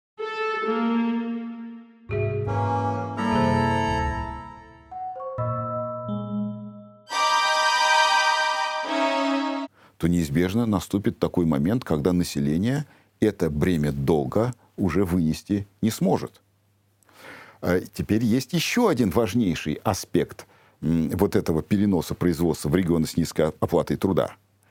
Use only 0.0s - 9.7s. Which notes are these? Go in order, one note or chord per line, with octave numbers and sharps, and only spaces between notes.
A4
A#3
G#2 C3 G3 F#4 G#4 E5
G#2 E3 A#3 C#4
G3 A#3 E4 A4 A#5
F#2 C3 D#3 G#4 C5
D1 C2 A#3
F#5
C5 C#6
A#2 D#5 B5 E6
G#3
D#5 G5 A#5 B5 D6 G6
C#4 D#4 E5